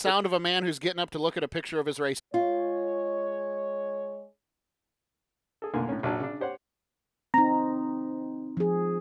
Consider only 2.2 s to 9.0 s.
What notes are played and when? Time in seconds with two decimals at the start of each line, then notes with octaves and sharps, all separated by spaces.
2.34 G#3 F4 C#5
5.62 G#4 A4
5.74 B1 D3 A3 A#3 F4 G#5
5.89 A2 C#4
6.03 A#1 F#3 D4 C#5 A5
6.20 C#3 D4
6.41 G4 C5 C#5 F#5
7.34 C4 D#4 A#5
8.57 F3 G#4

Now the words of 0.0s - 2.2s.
sound of a man who's getting up to look at a picture of his race